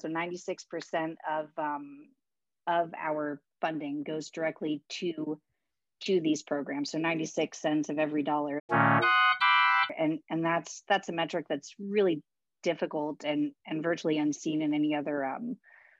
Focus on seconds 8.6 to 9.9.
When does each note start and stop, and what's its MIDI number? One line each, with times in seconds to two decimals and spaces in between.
8.71 8.98 46
8.71 8.98 51
8.71 8.98 57
8.71 8.98 61
9.02 9.32 78
9.02 9.32 84
9.02 9.32 87
9.02 9.32 90
9.41 9.83 79
9.41 9.83 83
9.41 9.83 84
9.41 9.83 86
9.41 9.83 88
9.41 9.83 90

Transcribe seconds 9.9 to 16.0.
And and that's that's a metric that's really difficult and and virtually unseen in any other um,